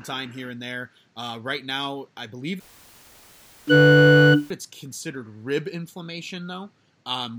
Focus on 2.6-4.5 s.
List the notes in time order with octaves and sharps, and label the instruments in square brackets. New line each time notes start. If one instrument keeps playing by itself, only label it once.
[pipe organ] D3 F#6 [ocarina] B4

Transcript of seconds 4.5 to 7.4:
it's considered rib inflammation though, um,